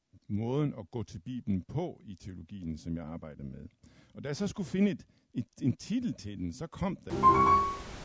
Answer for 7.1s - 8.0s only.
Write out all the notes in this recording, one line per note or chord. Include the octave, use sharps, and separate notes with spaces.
C2
C6
C2
C#6
C#6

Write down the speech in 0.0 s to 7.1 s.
måden at gå til Bibelen på i teologien, som jeg arbejder med. Og da jeg så skulle finde et, et, en titel til den, så kom det